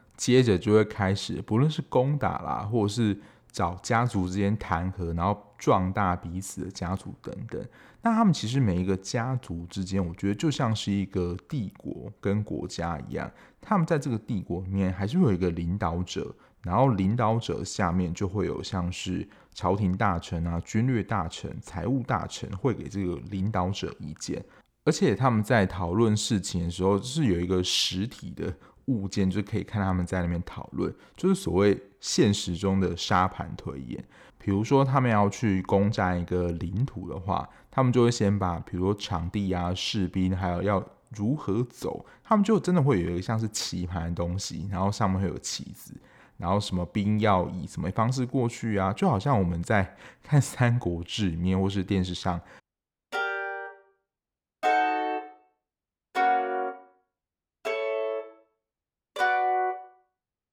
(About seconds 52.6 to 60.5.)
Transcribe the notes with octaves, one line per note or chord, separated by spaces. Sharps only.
G4 A#4 D5
D#4 F#4 A4 C5
A#3 C#4 F#4 B4
E4 A4 C#5
F#4 B4 D5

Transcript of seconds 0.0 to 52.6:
接着就会开始不论是攻打啦，或者是。找家族之间谈和，然后壮大彼此的家族等等。那他们其实每一个家族之间，我觉得就像是一个帝国跟国家一样。他们在这个帝国里面还是会有一个领导者，然后领导者下面就会有像是朝廷大臣啊、军略大臣、财务大臣会给这个领导者意见。而且他们在讨论事情的时候，是有一个实体的物件，就可以看他们在那边讨论，就是所谓。现实中的沙盘推演，比如说他们要去攻占一个领土的话，他们就会先把，比如说场地啊、士兵，还有要如何走，他们就真的会有一个像是棋盘的东西，然后上面会有棋子，然后什么兵要以什么方式过去啊，就好像我们在看《三国志》里面或是电视上